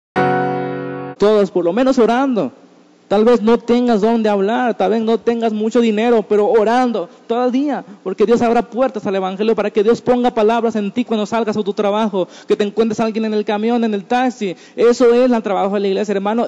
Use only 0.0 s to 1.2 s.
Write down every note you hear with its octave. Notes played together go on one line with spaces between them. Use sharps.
C#3 F#3 B3 F#4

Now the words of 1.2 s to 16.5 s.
todos por lo menos orando. Tal vez no tengas dónde hablar, tal vez no tengas mucho dinero, pero orando todo el día, porque Dios abra puertas al Evangelio para que Dios ponga palabras en ti cuando salgas a tu trabajo, que te encuentres a alguien en el camión, en el taxi. Eso es el trabajo de la iglesia, hermano,